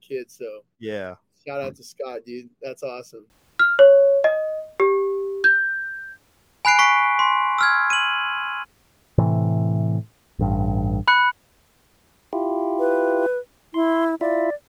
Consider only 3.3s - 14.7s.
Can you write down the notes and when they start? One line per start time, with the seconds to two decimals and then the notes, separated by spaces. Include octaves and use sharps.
3.59 F6
3.79 C#5
4.24 D#5
4.80 G4
5.44 G6
6.65 G#5 B5 F#6 C7 D7
6.79 C#6 B6 C7 D7
7.19 C6
7.58 E6 F6 G#6
7.90 D#7 F#7
9.18 A2 C3 E3
10.39 A1 G2
11.08 B5 F#6 C#7
12.33 E4 F4 G4
12.79 B4
13.74 E4 C6
14.21 E4 F4 D5 E5